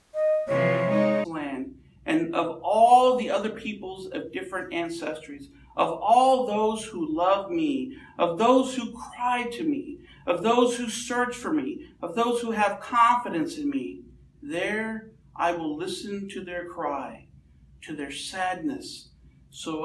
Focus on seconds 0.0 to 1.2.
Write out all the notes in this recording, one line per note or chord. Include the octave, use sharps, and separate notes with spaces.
D#5
C3 E3 F3 C#5
G#3 D#4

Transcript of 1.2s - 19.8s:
land, and of all the other peoples of different ancestries, of all those who love me, of those who cry to me, of those who search for me, of those who have confidence in me. There I will listen to their cry, to their sadness, so